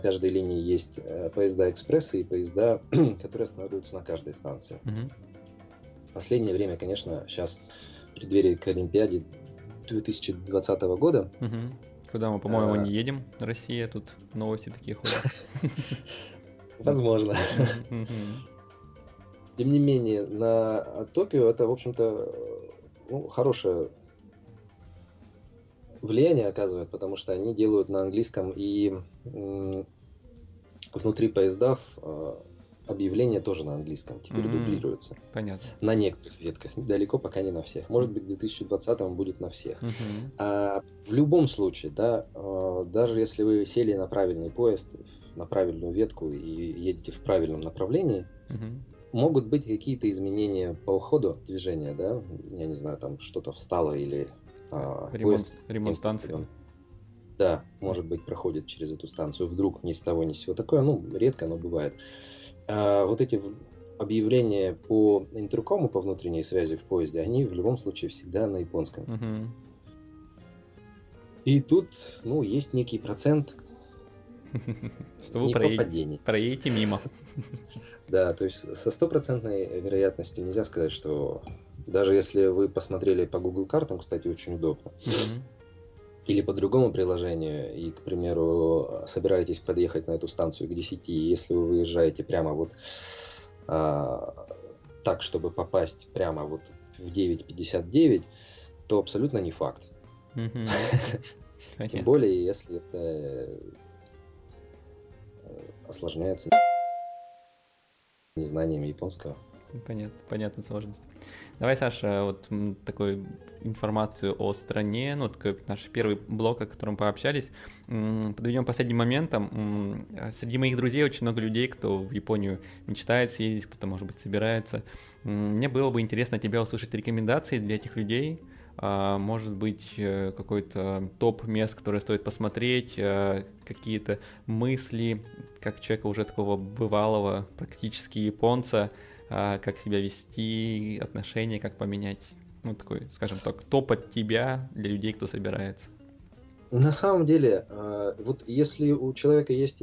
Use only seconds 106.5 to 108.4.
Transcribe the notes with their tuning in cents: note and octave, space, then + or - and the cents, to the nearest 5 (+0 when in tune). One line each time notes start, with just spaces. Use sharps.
C5 +0 F5 +0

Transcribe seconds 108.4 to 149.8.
незнанием японского. Понятно, понятно сложность. Давай, Саша, вот такую информацию о стране, ну, такой наш первый блок, о котором пообщались, подведем последним моментом. Среди моих друзей очень много людей, кто в Японию мечтает съездить, кто-то, может быть, собирается. Мне было бы интересно тебя услышать рекомендации для этих людей, а, может быть, э, какой-то топ мест, которые стоит посмотреть, э, какие-то мысли, как человека уже такого бывалого, практически японца, как себя вести, отношения, как поменять. Ну, такой, скажем так, топ от тебя для людей, кто собирается. На самом деле, э, вот если у человека есть